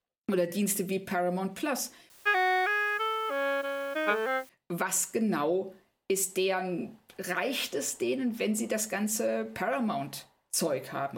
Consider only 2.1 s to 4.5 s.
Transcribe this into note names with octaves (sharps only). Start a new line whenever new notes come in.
G#4
F#4
G#4
A4
C#4
C#4
D#4
G#3
A3
C4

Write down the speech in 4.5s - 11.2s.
Was genau ist deren, reicht es denen, wenn sie das ganze Paramount-Zeug haben?